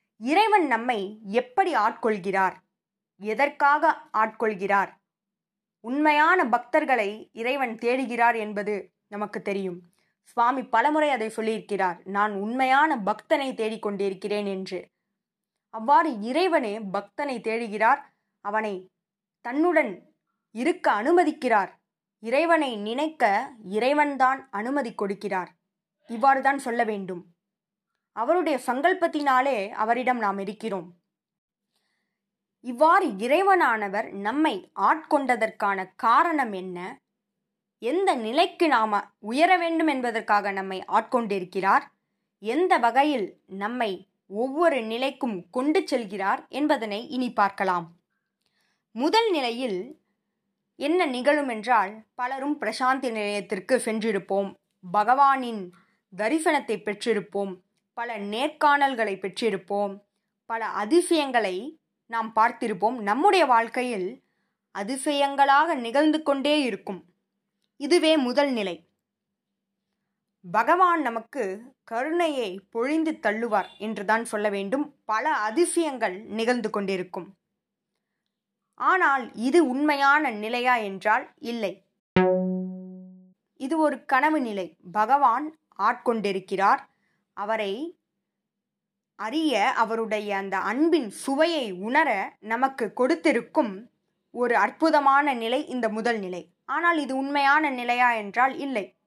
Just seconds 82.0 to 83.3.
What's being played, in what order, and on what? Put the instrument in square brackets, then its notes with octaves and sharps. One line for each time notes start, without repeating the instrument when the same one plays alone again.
[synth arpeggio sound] F#3